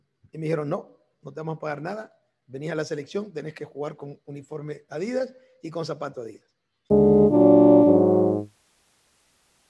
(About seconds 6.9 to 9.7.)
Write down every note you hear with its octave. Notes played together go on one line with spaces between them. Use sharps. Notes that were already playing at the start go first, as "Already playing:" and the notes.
Already playing: D#2 D3 G#3
A#2 F#3 D4
G#2 F#3